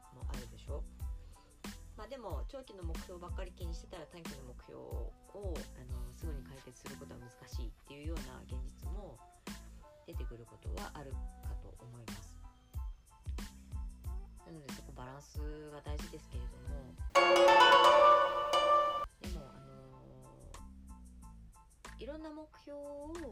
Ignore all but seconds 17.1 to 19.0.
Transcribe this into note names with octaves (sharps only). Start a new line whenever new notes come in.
F3 G#3 C#5
G#4
A4
B4
C#5
D5
D5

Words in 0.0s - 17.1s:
あるでしょ。まあでも長期の目標ばっかり気にしてたら短期の目標をあのすぐに解決することは難しいっていうような現実も出てくることはあるかと思います。なのでそこバランスが大事ですけれども